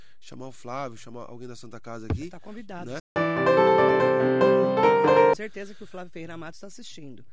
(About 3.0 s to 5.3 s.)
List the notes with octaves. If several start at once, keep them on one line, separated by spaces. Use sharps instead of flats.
E3 D5
C3 D5
C5
G3 A4
A4
C3 D5
D5
C3 C5
C3
G3 C5
G3
A4
D3 A#4
D3 C5
A#4